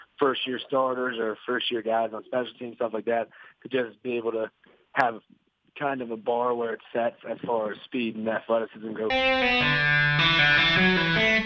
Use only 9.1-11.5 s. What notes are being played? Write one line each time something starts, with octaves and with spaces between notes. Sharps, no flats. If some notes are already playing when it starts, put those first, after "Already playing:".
Already playing: C4
B3
D3
E3
D3
E3
F#3
E3
A3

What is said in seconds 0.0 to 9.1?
first year starters or first year guys on special teams, stuff like that, to just be able to have kind of a bar where it's set as far as speed and athleticism go.